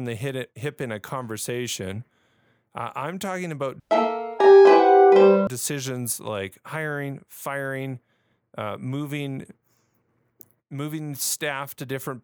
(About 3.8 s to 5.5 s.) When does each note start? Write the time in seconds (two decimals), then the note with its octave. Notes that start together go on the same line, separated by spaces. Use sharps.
3.91 A#3 A4 E5
4.40 G4 G#5 A#5
4.65 E4 B4 C5
4.79 F#5
5.12 G3 B4 C5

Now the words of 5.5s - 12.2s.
decisions like hiring, firing, uh, moving, moving staff to different